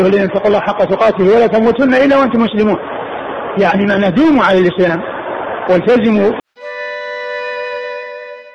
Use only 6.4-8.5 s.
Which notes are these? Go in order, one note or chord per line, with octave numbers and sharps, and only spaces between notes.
B4 D5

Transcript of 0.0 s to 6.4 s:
أيها الذين اتقوا الله حق تقاته ولا تموتن إلا وأنتم مسلمون. يعني معنى دوموا على الإسلام والتزموا